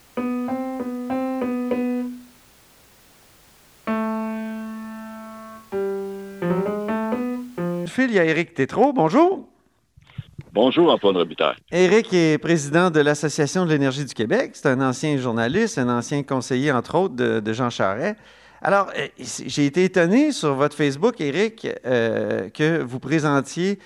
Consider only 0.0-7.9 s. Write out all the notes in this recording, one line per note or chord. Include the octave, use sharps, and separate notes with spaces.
B3
C4
B3
C4
B3
B3
A3
G3
F3
F#3
G3
G#3
A3
B3
F3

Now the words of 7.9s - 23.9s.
fil, il y a Éric Tétrault. Bonjour. Bonjour, Antoine Robitaille. Éric est président de l'Association de l'énergie du Québec. C'est un ancien journaliste, un ancien conseiller, entre autres, de, de Jean Charest. Alors, euh, j'ai été étonné sur votre Facebook, Éric, euh, que vous présentiez,